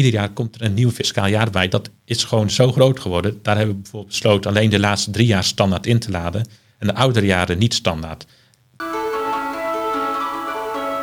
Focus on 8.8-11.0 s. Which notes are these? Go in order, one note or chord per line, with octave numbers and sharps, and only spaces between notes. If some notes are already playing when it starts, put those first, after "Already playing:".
Already playing: E4 D6 F#6
A4
C#4
C#4
E4
A4
C#4
C#4
B5 D6
E4
D5 F#5
A4
C#4 C#5 E5